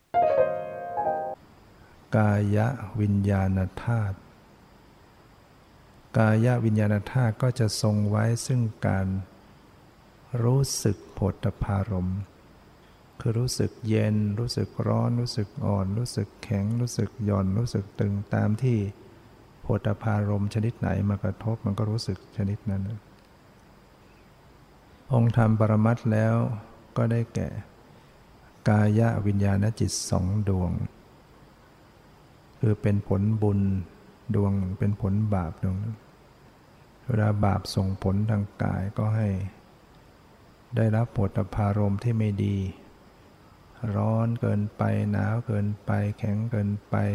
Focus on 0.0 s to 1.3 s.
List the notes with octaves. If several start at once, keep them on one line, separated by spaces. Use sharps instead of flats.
F5
D#5
C#5
C5 D#5
G#5
D#5 G5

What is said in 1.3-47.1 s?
กายวิญญาณธาตุกายวิญญาณธาตุก็จะทรงไว้ซึ่งการรู้สึก ผลพารมคือรู้สึกเย็น รู้สึกร้อน รู้สึกอ่อน รู้สึกแข็ง รู้สึกหย่อน รู้สึกตึงตามที่โธพารมชนิดไหนมากระทบมันก็รู้สึกชนิดนั้นองค์ธรรมปรมัตแล้วก็ได้แก่กายวิญญาณจิตสองดวงคือเป็นผลบุญดวงเป็นผลบาปดวงเวลาบาปส่งผลทางกายก็ให้ได้รับปวดพารมที่ไม่ดีร้อนเกินไปหนาวเกินไป แข็งเกินไป